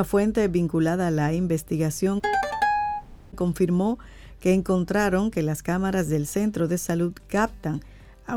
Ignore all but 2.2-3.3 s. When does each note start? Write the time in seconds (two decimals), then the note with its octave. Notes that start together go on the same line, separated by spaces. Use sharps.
2.24 G#4
2.33 G5
2.43 D5
2.52 A5
2.62 G#5